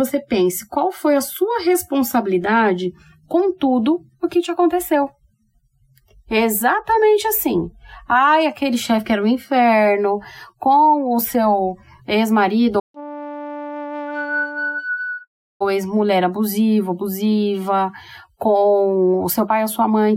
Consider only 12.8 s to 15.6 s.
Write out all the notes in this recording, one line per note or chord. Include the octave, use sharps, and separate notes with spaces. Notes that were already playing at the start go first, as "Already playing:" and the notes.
D4
F#6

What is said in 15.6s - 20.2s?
ou ex-mulher abusivo, abusiva, com o seu pai ou sua mãe